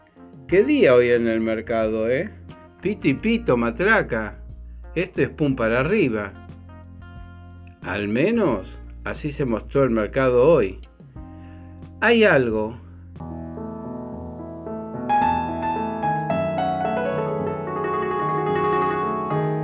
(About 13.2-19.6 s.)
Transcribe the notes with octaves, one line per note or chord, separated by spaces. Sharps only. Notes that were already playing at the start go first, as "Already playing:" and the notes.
Already playing: E2 B2
E4
A3
B2
E2
E4
A3
B2
G#5
E2 A5
E4
A5
A3
D#3 G#5
F#2 E5
C#4 F#5
F#5
A3 E5
B4
C#5
D#3
A4
G#4
F#2
A4
C#4 F#4
G#4
F#4
A3 G#4
F#4
G#4
D#3 F#4
G#4
F#4
F#2 G#4
F#4
G#4
C#4 F#4
G#4
F#4
A3
D#3 G#4